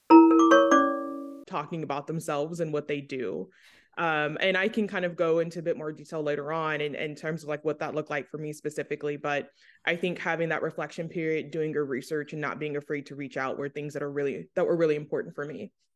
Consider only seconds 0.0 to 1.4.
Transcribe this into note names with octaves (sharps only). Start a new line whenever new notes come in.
E4 A#4 A#5
A#4
D6
A#4 C#5 C#6
C#4 D5 D6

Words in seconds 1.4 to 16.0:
talking about themselves and what they do. Um, and I can kind of go into a bit more detail later on in, in terms of like what that looked like for me specifically. But I think having that reflection period, doing your research and not being afraid to reach out were things that are really that were really important for me.